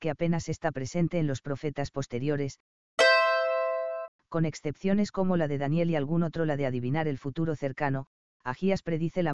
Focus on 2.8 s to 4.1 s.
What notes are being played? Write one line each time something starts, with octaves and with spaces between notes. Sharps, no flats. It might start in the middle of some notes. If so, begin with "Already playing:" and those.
C5 E5